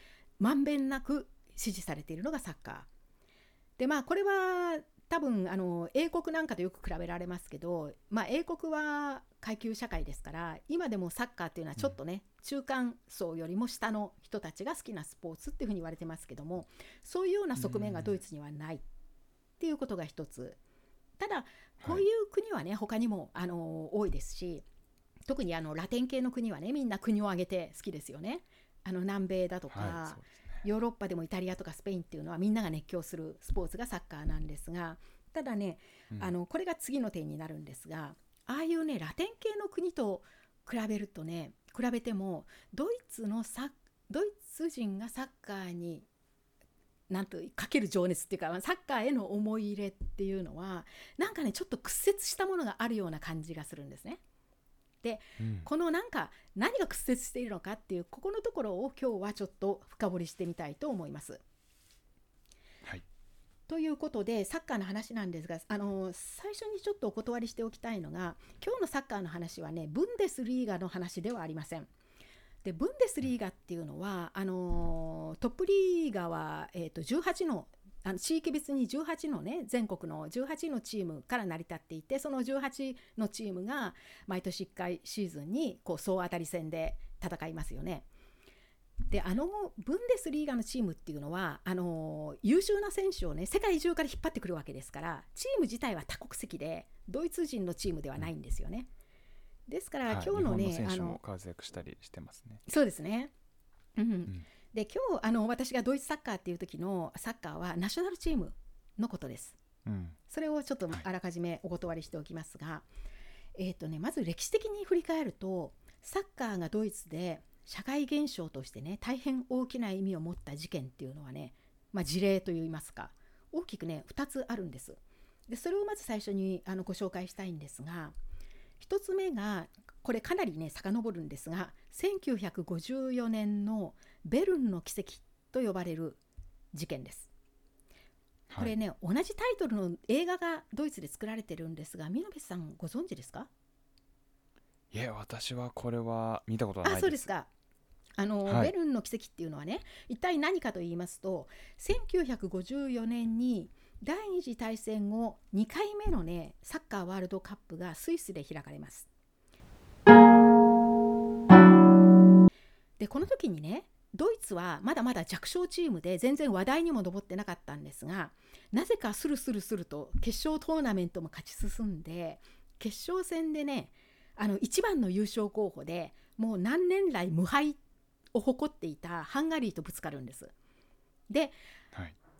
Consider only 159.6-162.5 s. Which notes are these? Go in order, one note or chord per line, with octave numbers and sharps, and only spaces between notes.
A#3 G#4
F#3 D4 E4 F#4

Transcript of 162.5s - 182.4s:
でこの時にねドイツはまだまだ弱小チームで全然話題にも上ってなかったんですがなぜかスルスルスルと決勝トーナメントも勝ち進んで決勝戦でねあの一番の優勝候補でもう何年来無敗を誇っていたハンガリーとぶつかるんです。で、はい、